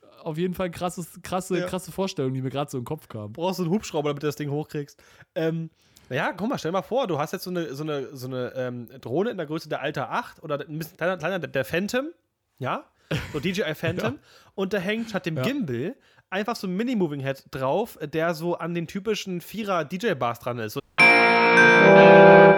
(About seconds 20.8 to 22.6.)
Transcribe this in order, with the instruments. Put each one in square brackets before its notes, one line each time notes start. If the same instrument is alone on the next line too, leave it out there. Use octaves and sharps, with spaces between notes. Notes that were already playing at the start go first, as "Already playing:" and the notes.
[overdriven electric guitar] F3 A#3 [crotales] D7
[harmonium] D3 [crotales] G6
[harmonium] E3 G3
[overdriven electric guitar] F3